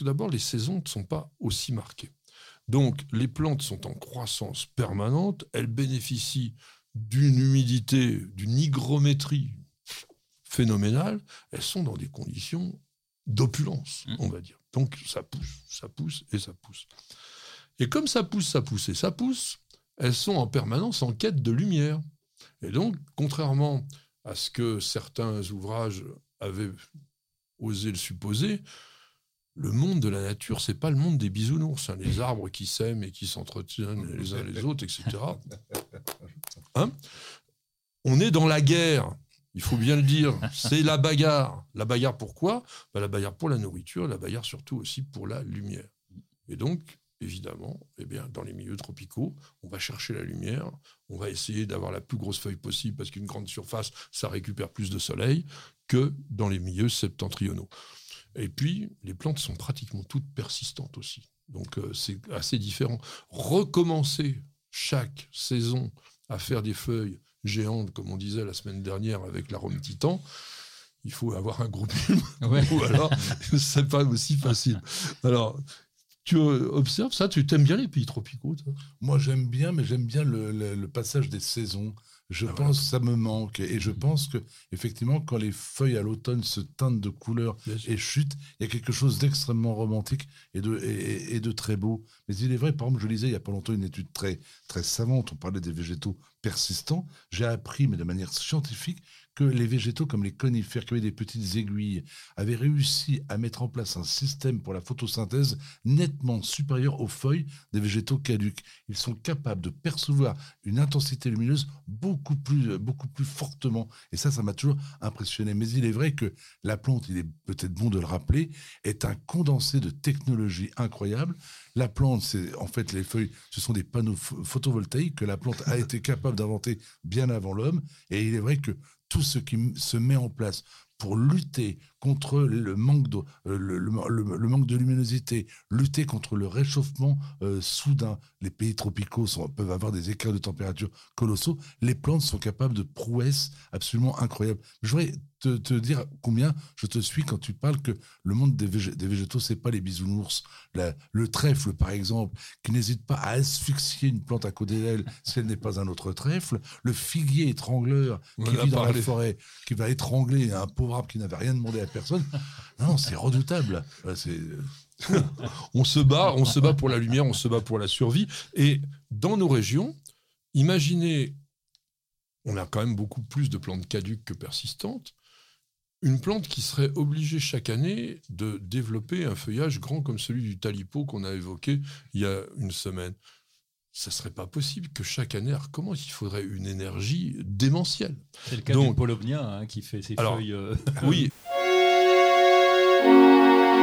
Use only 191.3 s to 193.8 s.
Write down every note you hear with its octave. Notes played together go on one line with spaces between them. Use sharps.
F#4 C#5 F5
A#3 C#4 F#4